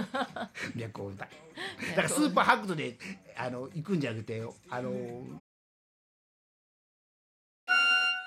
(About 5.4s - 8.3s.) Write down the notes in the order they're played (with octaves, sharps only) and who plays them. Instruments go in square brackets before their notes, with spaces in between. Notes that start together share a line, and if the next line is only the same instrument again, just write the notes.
[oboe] F#5 [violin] F6